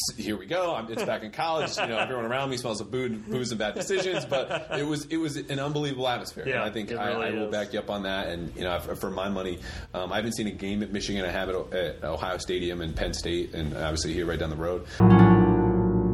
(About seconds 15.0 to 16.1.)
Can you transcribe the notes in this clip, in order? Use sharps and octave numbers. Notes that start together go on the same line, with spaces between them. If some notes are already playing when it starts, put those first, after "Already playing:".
Already playing: A#1 A2 F#3
C#4
D4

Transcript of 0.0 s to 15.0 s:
here we go. I'm, it's back in college. You know, everyone around me smells of booze, booze and bad decisions, but it was it was an unbelievable atmosphere. Yeah, and I think it I, I will back you up on that. And you know, for, my money, um, I haven't seen a game at Michigan. I have it at Ohio Stadium and Penn State, and obviously here right down the road.